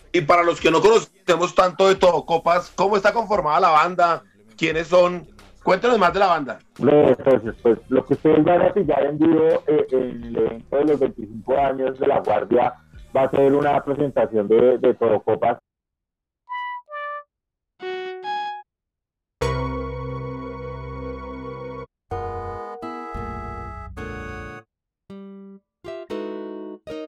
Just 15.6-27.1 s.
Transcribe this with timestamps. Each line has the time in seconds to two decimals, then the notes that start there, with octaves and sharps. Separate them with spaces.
16.48 B5
16.90 D5
17.81 F#4
18.24 G#5
19.41 C2 C3 A#4 B4 C#6
22.11 E1 F#2 G#3 B3 F4 A#4 F#5
22.82 B3 E4 G#4 E5
23.14 E1 B1 F#2 A#2 A3
23.97 A#2 D3 G#3 C#5 F#5 D#6
25.10 G3
25.84 F4 G4 E5
26.10 G#3 D#4 E4 F#4 A4 B4
26.87 D#4 A#4 C#5 D#5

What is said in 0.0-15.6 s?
Y para los que no conocemos tanto de todo Copas, ¿cómo está conformada la banda? ¿Quiénes son? Cuéntanos más de la banda. Entonces, pues lo que ustedes van a pillar en vivo eh, en el evento de los 25 años de la Guardia va a ser una presentación de, de Copas.